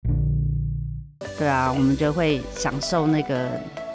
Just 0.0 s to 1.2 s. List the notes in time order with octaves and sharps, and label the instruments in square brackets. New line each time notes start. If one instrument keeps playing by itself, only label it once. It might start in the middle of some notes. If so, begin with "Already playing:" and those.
[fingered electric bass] A#1 D3